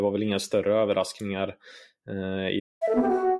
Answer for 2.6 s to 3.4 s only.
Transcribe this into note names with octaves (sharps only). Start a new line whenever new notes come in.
E5
A4
B3
G4
F#4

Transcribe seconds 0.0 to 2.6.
var väl inga större överraskningar i